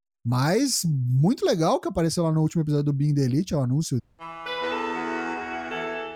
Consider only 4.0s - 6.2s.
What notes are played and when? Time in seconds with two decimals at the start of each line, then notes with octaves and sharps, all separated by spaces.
4.20 E3
4.45 B4
4.59 E2 B4
4.71 A4
4.95 E3 F#4
5.33 E2
5.70 E3 A4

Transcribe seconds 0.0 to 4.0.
Mas muito legal que apareceu lá no último episódio do Being the Elite, o anúncio